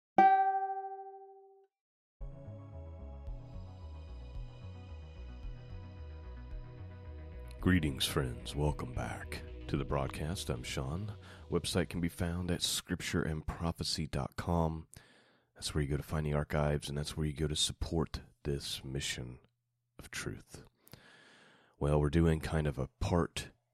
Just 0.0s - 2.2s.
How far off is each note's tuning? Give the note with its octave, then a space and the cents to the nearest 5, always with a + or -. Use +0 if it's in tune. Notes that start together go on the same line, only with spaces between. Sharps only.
G4 +0 G5 -30